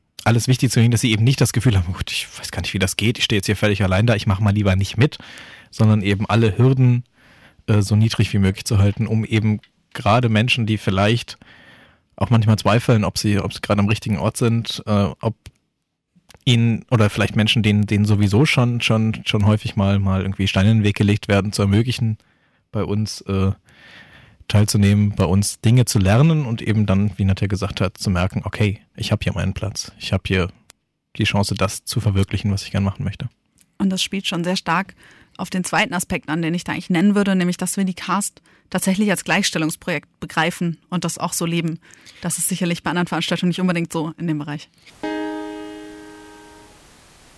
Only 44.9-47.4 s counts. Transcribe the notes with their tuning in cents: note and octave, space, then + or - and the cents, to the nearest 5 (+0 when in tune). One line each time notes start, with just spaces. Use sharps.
D#4 +0 G#4 +0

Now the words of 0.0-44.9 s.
alles wichtig zu sehen, dass sie eben nicht das Gefühl haben, gut, ich weiß gar nicht, wie das geht, ich stehe jetzt hier völlig allein da, ich mache mal lieber nicht mit, sondern eben alle Hürden äh, so niedrig wie möglich zu halten, um eben gerade Menschen, die vielleicht auch manchmal zweifeln, ob sie, ob sie gerade am richtigen Ort sind, äh, ob ihnen oder vielleicht Menschen, denen, denen sowieso schon, schon, schon häufig mal, mal irgendwie Steine in den Weg gelegt werden, zu ermöglichen, bei uns äh, teilzunehmen, bei uns Dinge zu lernen und eben dann, wie Nadja gesagt hat, zu merken, okay, ich habe hier meinen Platz, ich habe hier die Chance, das zu verwirklichen, was ich gern machen möchte. Und das spielt schon sehr stark auf den zweiten Aspekt an, den ich da eigentlich nennen würde, nämlich dass wir die Cast tatsächlich als Gleichstellungsprojekt begreifen und das auch so leben. Das ist sicherlich bei anderen Veranstaltungen nicht unbedingt so in dem Bereich.